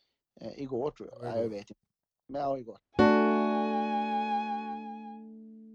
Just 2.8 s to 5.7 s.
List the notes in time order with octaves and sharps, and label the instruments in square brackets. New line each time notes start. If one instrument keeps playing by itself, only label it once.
[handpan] A3 [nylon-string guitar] D4 [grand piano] F#4 [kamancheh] G#5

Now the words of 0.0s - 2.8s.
Eh, igår tror jag. Nej, jag vet inte. Men, ja, igår.